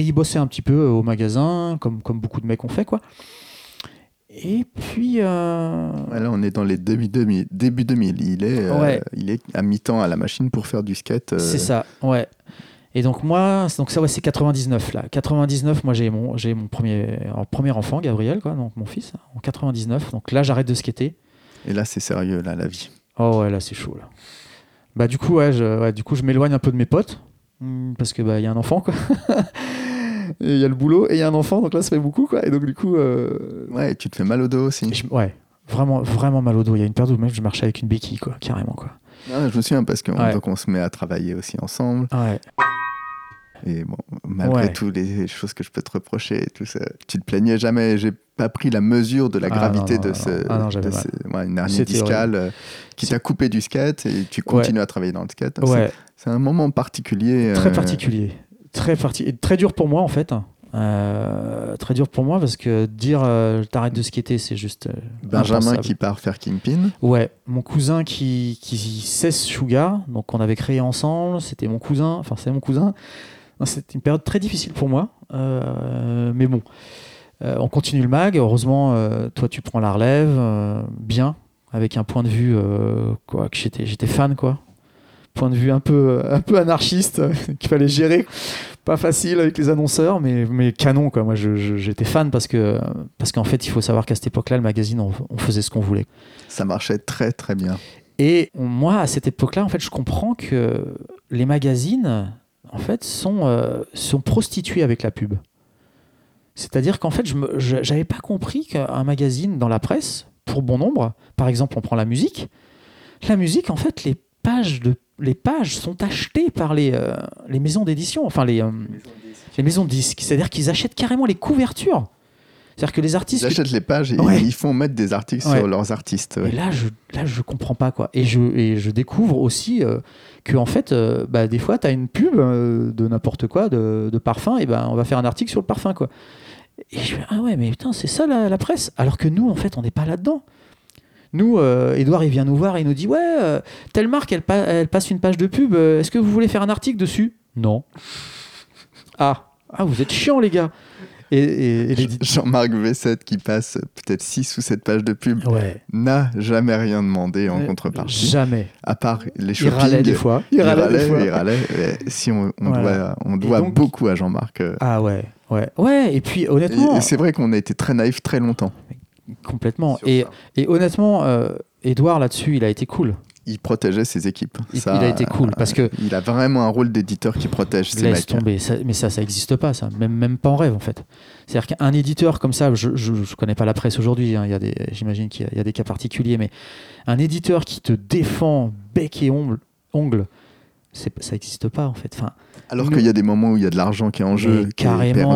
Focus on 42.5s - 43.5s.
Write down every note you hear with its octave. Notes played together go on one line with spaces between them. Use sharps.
B5 C#6 D#6 G6 A#6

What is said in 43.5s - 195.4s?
Et bon, malgré Ouais. toutes les choses que je peux te reprocher, et tout ça, tu te plaignais jamais. J'ai pas pris la mesure de la Ah, gravité non, non, de ce. Ah, non, de ce- ouais, une hernie discale euh, qui t'a coupé du skate et tu continues à travailler dans le skate. C'est- un moment particulier. Très euh, particulier. Très, parti... très dur pour moi, en fait. Euh, très dur pour moi parce que dire euh, t'arrêtes de skater, c'est juste. euh, Benjamin impensable. qui part faire Kingpin. Ouais, mon cousin qui, qui cesse Sugar, donc on avait créé ensemble, c'était mon cousin, enfin c'est mon cousin. C'était une période très difficile pour moi, euh, mais bon, on continue le mag. Heureusement, toi tu prends la relève, bien, avec un point de vue quoi, que j'étais, j'étais fan quoi. Point de vue un peu, un peu anarchiste qu'il fallait gérer. Pas facile avec les annonceurs, mais, mais canon. Quoi. Moi, j'étais fan parce que parce qu'en fait, il faut savoir qu'à cette époque-là, le magazine, on, faisait ce qu'on voulait. Ça marchait très très bien. Et moi, à cette époque-là, en fait, je comprends que les magazines, en fait, sont, euh, sont prostitués avec la pub. C'est-à-dire qu'en fait, je n'avais pas compris qu'un magazine dans la presse, pour bon nombre, par exemple, on prend la musique, la musique, en fait, les pages de les pages sont achetées par les, euh, les maisons d'édition, enfin les, euh, les maisons de disques. C'est-à-dire qu'ils achètent carrément les couvertures. C'est-à-dire que les artistes. Ils achètent les pages et ils font mettre des articles sur leurs artistes. Et là, je là, je comprends pas quoi. Et je, et je découvre aussi euh, que en fait, bah, des fois, tu as une pub de n'importe quoi, de, de, parfum, et ben on va faire un article sur le parfum quoi. Et je fais ah ouais, mais putain, c'est ça la, la, presse. Alors que nous, en fait, on n'est pas là-dedans. Nous, euh, Edouard, il vient nous voir et il nous dit Ouais, euh, telle marque, elle, passe une page de pub. Euh, est-ce que vous voulez faire un article dessus? Non. Ah, ah, vous êtes chiants, les gars. Et, Jean-Marc V7 qui passe peut-être 6 ou 7 pages de pub n'a jamais rien demandé en contrepartie. Jamais. À part les shopping. Il râlait des fois. Il, râlait, il râlait. Si on, doit, on doit beaucoup à Jean-Marc. Ah ouais, ouais. Ouais, et puis honnêtement. c'est vrai qu'on a été très naïf très longtemps. Complètement. Et, et, honnêtement, euh, Edouard là-dessus, il a été cool. Il protégeait ses équipes. Il, ça, il a été cool parce que il a vraiment un rôle d'éditeur qui protège ses laisse tomber. mais ça, ça n'existe pas, ça. Même, même pas en rêve en fait. C'est-à-dire qu'un éditeur comme ça, je, je, connais pas la presse aujourd'hui. Hein, il y a des, j'imagine qu'il y, a des cas particuliers, mais un éditeur qui te défend bec et ongle, ongle ça n'existe pas en fait. Enfin, Alors qu'il y a des moments où il y a de l'argent qui est en jeu, carrément.